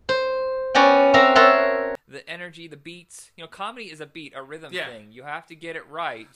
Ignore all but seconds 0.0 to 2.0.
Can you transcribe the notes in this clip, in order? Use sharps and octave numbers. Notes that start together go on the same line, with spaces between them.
C5
B3 C#4 F#4 D5 G5
C4 F#4 A#4 E5 A#5
A#4 C#5 E5 F#5 A5 C6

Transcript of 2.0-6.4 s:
the energy, the beats. You know, comedy is a beat, a rhythm Yeah. thing. You have to get it right.